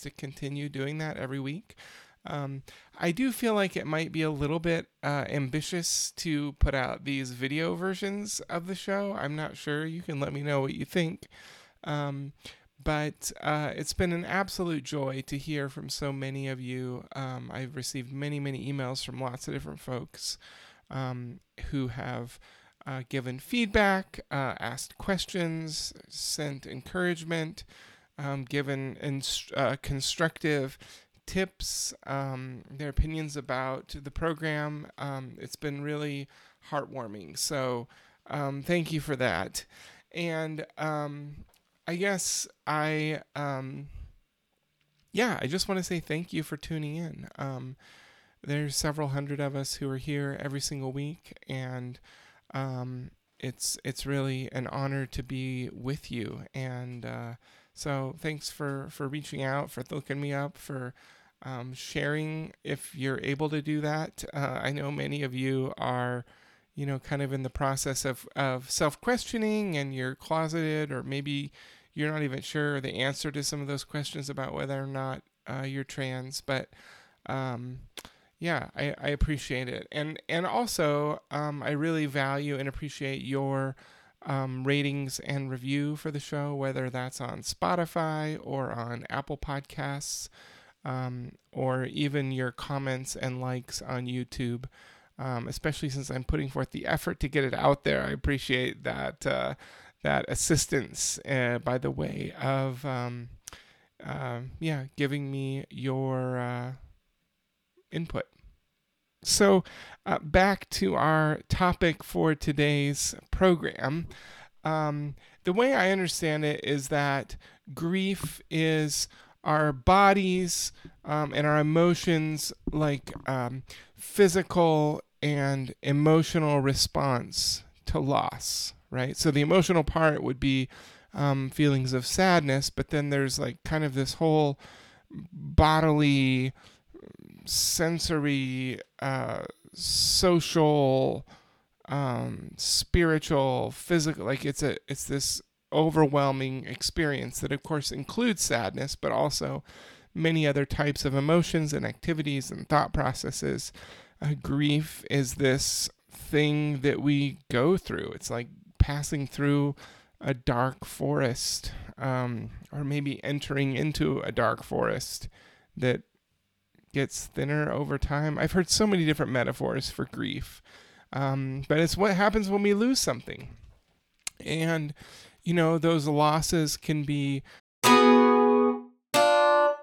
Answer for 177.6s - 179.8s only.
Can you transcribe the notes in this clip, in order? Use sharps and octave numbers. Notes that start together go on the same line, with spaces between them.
B3 F#4 G#4 B4
D4 F4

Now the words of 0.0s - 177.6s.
to continue doing that every week. Um, I do feel like it might be a little bit uh, ambitious to put out these video versions of the show. I'm not sure. You can let me know what you think. Um, but uh, it's been an absolute joy to hear from so many of you. Um, I've received many, many emails from lots of different folks um, who have uh, given feedback, uh, asked questions, sent encouragement, um, given inst- uh, constructive tips, um, their opinions about the program. Um, it's been really heartwarming. So um, thank you for that. And I guess I, um, yeah, I just want to say thank you for tuning in. Um, there's several hundred of us who are here every single week, and um, it's it's really an honor to be with you. And uh, so, thanks for for reaching out, for looking me up, for um, sharing if you're able to do that. Uh, I know many of you are you know, kind of in the process of, of self questioning and you're closeted, or maybe you're not even sure the answer to some of those questions about whether or not uh, you're trans. But um, yeah, I, I appreciate it, and and also um, I really value and appreciate your um, ratings and review for the show, whether that's on Spotify or on Apple Podcasts, um, or even your comments and likes on YouTube. um, especially since I'm putting forth the effort to get it out there. I appreciate that uh, that assistance uh, by the way of um, uh, yeah giving me your uh, input. So uh, back to our topic for today's program. Um, the way I understand it is that grief is our bodies um, and our emotions like um, physical and emotional response to loss, right? So the emotional part would be um, feelings of sadness, but then there's like kind of this whole bodily, sensory, uh, social, um, spiritual, physical. Like it's a it's this overwhelming experience that, of course, includes sadness, but also many other types of emotions and activities and thought processes uh, grief is this thing that we go through. It's like passing through a dark forest, um, or maybe entering into a dark forest that gets thinner over time. I've heard so many different metaphors for grief, um, but it's what happens when we lose something. And, you know, those losses can be